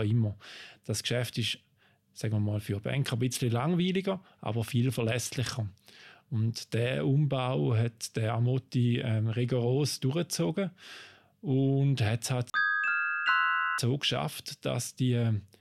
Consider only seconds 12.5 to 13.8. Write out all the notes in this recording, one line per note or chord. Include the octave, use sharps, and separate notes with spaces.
D#6 G6 G#6
F6 E7
C6 E6 F#6 B6 F7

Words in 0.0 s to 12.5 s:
auch immer. Das Geschäft ist, sagen wir mal, für Banker ein bisschen langweiliger, aber viel verlässlicher. Und der Umbau hat der Amotti ähm, rigoros durchgezogen und hat es halt